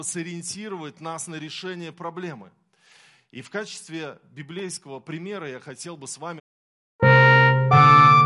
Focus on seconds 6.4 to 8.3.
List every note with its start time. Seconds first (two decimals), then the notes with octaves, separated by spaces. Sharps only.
7.03 C3 G#3 A#4 C5
7.71 A#2 D3 A4 F#5 D6